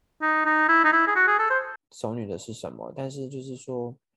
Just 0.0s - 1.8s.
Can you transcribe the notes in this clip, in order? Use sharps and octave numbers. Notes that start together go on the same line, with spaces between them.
D#4
D#4
E4
D#4
E4
G#4
F#4
G#4
A4
C5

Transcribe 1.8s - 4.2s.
熟女的是什么，但是就是说